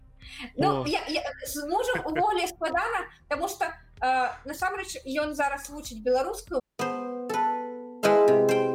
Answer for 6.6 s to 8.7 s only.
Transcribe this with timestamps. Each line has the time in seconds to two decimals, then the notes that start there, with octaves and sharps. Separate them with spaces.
6.79 B3 C5
7.29 A4 B4
8.03 G#3 E4 B4 C5 F5
8.28 C3
8.49 C5 G5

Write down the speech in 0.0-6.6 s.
ну, я, я, з мужам уволі складана потому что насамрэч ён зараз вучыць беларускую